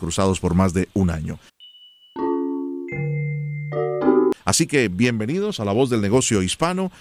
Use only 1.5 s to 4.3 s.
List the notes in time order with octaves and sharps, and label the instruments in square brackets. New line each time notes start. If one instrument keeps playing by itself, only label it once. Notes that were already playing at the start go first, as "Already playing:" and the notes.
[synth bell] F#7
C#4 F4
D3 C7
F#4 D5
B3 C4 D#4 F#4 G4 A4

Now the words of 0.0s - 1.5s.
cruzados por más de un año.